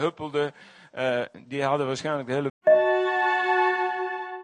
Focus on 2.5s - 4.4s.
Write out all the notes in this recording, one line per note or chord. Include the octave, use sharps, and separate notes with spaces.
F#4 D#5 A5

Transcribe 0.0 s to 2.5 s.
huppelden. Uh, die hadden waarschijnlijk de hele